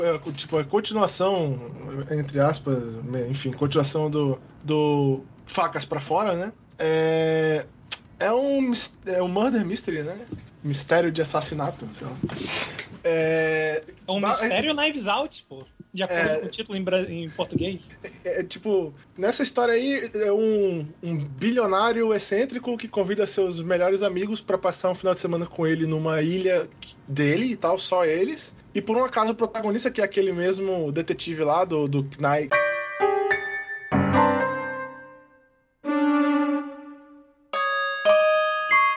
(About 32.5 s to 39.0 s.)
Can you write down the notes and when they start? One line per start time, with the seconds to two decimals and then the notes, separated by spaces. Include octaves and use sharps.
32.51 D5 C#6 G6 A#6 B6 D7
33.00 G4 G#4
33.31 A6 C#7
33.92 F#1 G2
34.13 C4 D4 B4 A5 A#5 C6
34.40 C5
35.85 C#4 D4
37.53 C#5 D#6 G#6
38.05 D#5 D6 D#7 G7
38.69 C#6 C7 F#7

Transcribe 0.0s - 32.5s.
é, tipo, a continuação, entre aspas, enfim, continuação do, do Facas pra Fora, né? É, é, um, é um murder mystery, né? Mistério de assassinato, sei lá. É, É um mistério Knives Out, pô. De acordo É. com o título em, em português. É, tipo, nessa história aí, é um, um bilionário excêntrico que convida seus melhores amigos pra passar um final de semana com ele numa ilha dele e tal, só eles. E por um acaso o protagonista, que é aquele mesmo detetive lá do, do Kni-